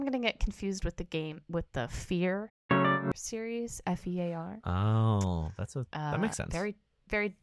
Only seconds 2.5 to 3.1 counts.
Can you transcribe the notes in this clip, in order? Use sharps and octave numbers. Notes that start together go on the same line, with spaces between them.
C#3 F#3 A3 C#4 C#5
D5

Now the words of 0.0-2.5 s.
going to get confused with the game with the Fear